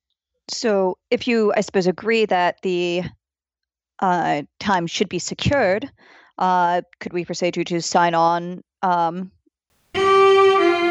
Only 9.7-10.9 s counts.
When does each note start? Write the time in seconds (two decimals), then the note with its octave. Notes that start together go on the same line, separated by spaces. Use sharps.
9.94 G4
10.60 F4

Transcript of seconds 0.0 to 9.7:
So, if you, I suppose, agree that the uh, time should be secured, uh, could we persuade you to sign on um,